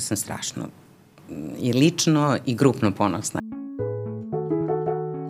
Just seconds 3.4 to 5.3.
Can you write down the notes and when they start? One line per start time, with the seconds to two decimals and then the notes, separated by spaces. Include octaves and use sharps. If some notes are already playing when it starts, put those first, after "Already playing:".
Already playing: A3
3.52 C#4
3.79 A2 G#4 B4
4.06 A3
4.32 D#3 F#4 A4
4.50 E4 G#4
4.60 D#3
4.68 F#4 A4
4.86 D#3 F#4 A4
5.14 C#4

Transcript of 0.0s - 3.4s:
sam strašno i lično i grupno ponosna,